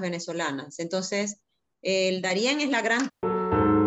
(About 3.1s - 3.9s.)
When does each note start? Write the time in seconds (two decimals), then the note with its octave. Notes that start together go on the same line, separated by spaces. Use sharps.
3.23 F#3 A4
3.51 G#2 A4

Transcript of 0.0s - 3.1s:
venezolanas. Entonces, el Darién es la gran